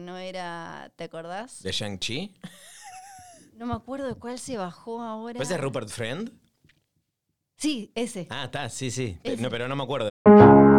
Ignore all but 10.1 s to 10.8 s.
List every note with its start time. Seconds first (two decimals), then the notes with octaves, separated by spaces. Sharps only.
10.26 G#3
10.40 C#2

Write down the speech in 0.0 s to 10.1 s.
no era, ¿te acordás? ¿De Shang-Chi? No me acuerdo de cuál se bajó ahora. ¿Ese es Rupert Friend? Sí, ese. Ah, está, sí, sí. Ese. No, pero no me acuerdo